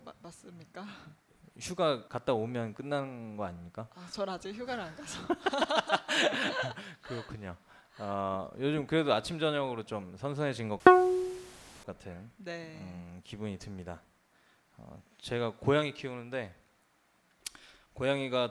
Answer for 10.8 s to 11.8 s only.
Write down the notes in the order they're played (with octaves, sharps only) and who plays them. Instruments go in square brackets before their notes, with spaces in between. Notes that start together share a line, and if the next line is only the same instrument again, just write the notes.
[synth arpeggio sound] F#4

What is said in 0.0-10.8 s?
마- 맞습니까? 휴가 갔다 오면 끝난 거 아닙니까? 아, 전 아직 휴가를 안 가서. 그렇군요. 어, 요즘 그래도 아침 저녁으로 좀 선선해진 것